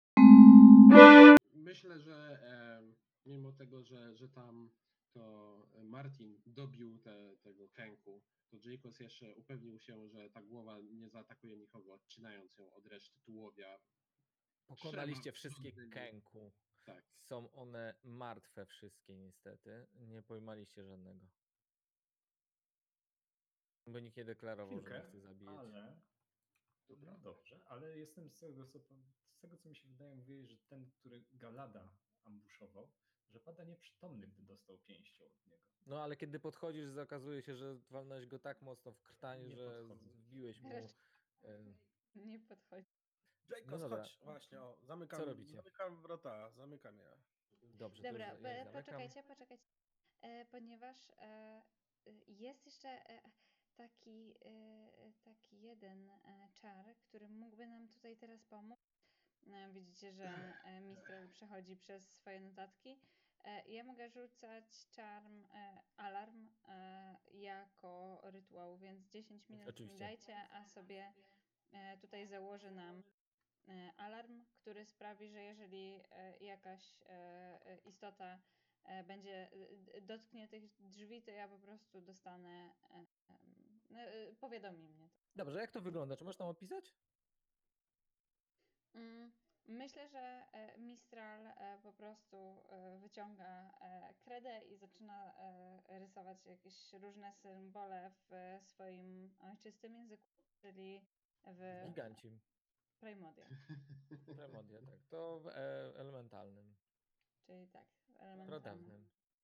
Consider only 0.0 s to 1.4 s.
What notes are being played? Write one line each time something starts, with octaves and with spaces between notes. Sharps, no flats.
G#3 A3 C4
D4 B4